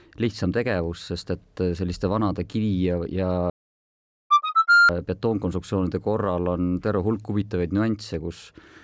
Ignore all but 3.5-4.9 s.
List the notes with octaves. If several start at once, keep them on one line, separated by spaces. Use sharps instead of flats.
D6
D#6
E6
F6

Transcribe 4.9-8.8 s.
betoonkonstruktsioonide korral on terve hulk huvitavaid nüansse, kus,